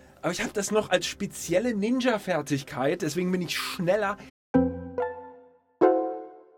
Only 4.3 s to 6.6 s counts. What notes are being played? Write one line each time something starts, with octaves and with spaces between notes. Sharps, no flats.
F2 C4 B4 G5
B4 F5 A5
E4 F#4 A4 C5 F5 F#5